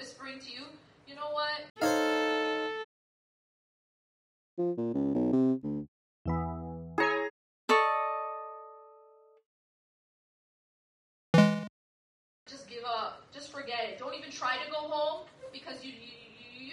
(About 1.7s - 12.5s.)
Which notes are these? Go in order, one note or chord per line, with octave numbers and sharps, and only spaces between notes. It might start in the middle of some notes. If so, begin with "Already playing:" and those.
D#4 A4 C5 C#5 F5
F3
A#2
C#2
B1
C3
D2
E2 E3 B3
E4 G#4 C#5 G#5 A#5
A4 D5 D#5 C#6
E3 G#3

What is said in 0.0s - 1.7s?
whispering to you, you know what?